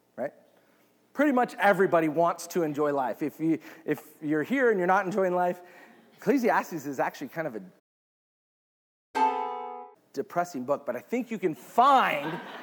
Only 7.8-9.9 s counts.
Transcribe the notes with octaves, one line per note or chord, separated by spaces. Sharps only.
B3 C4 G#4 A4 A5